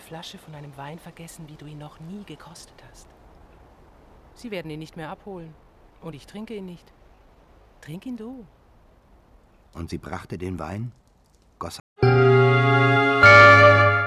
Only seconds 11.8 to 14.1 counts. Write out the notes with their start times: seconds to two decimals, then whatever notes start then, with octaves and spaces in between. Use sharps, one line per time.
12.03 B2 C#4 G4 G#4 F5
13.23 G#2 D5 F6 C#7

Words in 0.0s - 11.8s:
Flasche von einem Wein vergessen, wie du ihn noch nie gekostet hast. Sie werden ihn nicht mehr abholen. Und ich trinke ihn nicht. Trink ihn du. Und sie brachte den Wein, goss